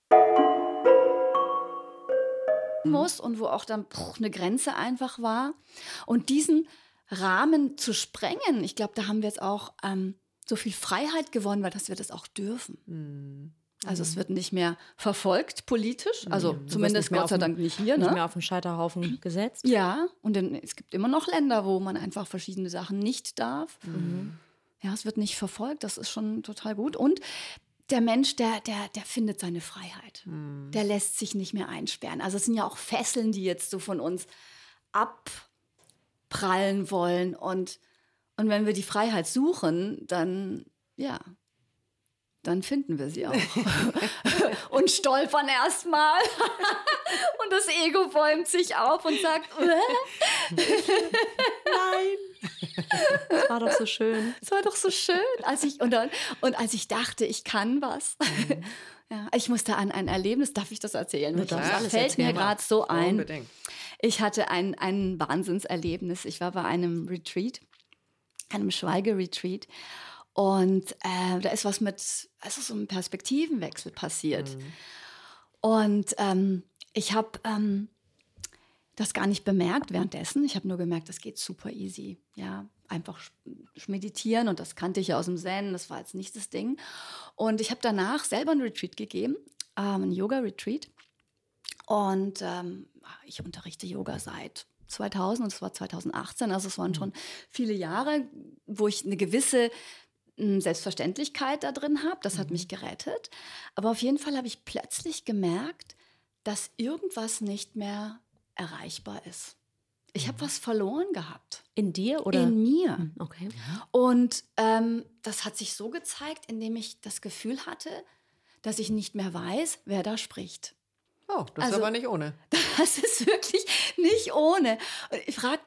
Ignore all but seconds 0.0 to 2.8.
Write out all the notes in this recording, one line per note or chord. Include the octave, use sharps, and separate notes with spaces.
F4 A4 D#5 E5 F#5 G#5
D4 F4 F#5 C6
F4 B4 C5 D5 B5
C#6
C5 C#5
D#5